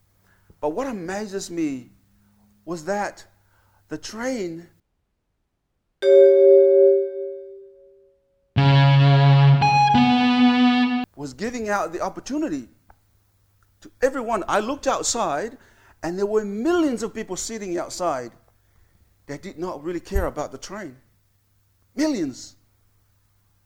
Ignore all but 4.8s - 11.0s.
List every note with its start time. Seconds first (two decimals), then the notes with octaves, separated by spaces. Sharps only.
6.02 G4 C#5
8.57 C#3
9.62 G#5
9.95 B3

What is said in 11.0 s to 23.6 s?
was giving out the opportunity to everyone. I looked outside, and there were millions of people sitting outside that did not really care about the train. Millions.